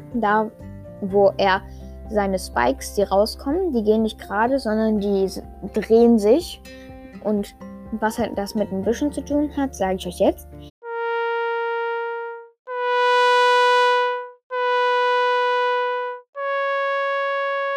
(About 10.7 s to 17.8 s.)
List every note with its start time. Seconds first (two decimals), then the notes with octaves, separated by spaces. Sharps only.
10.85 A#4
12.70 B4
14.53 B4
16.37 C#5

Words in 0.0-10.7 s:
Da, wo er seine Spikes, die rauskommen, die gehen nicht gerade, sondern die drehen sich. Und was halt das mit den Büschen zu tun hat, sage ich euch jetzt.